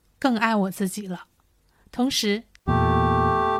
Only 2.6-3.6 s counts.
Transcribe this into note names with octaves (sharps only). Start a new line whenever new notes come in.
E2 A#2 A3 G4